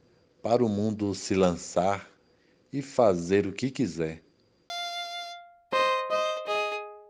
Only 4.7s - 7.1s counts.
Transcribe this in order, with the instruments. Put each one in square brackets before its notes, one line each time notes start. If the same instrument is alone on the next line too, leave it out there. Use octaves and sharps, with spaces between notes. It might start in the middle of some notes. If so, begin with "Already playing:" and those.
Already playing: [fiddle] F5
[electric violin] C5 [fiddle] D#5
[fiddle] C5 [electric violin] D#5
[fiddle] G#4 [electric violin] D#5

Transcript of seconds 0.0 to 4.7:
para o mundo se lançar e fazer o que quiser.